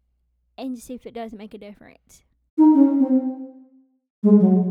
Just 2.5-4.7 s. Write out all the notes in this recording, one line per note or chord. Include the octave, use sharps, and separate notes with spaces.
D#4
C#4
C4
G#3
F#3